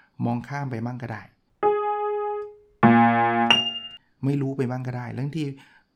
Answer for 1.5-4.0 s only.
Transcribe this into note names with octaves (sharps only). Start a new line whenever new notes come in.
G#4
A#2
F7